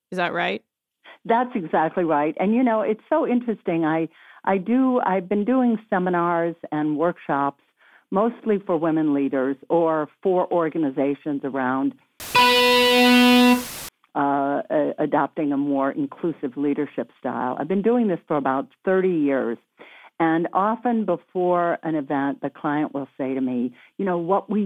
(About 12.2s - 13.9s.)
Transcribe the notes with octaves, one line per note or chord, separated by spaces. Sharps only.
B3 B4